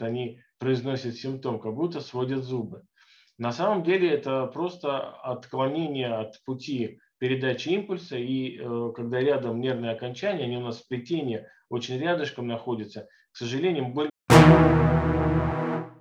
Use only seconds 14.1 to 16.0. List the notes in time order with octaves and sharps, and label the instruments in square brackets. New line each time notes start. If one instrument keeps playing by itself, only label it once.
[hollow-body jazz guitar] D#2 [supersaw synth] B2 D#3 E3